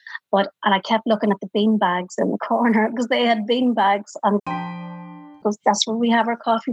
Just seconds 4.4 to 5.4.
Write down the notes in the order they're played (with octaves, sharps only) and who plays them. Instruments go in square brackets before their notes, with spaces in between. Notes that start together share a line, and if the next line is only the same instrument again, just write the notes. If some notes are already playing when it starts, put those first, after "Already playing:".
[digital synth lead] F3 [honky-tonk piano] D4 [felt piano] G5 A#5 D#7 [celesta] C6 B6